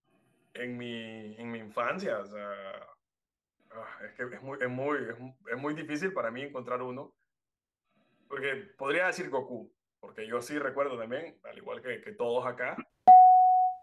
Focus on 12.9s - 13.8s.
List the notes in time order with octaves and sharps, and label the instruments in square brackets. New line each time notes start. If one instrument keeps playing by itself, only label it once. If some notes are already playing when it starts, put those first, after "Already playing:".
[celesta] F#5